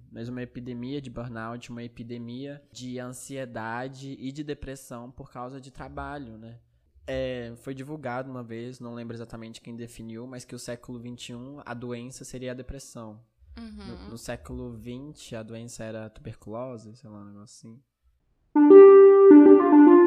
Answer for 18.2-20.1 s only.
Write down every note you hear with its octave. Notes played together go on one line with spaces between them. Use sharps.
D4
G4
D4
G4
F4
D4
F4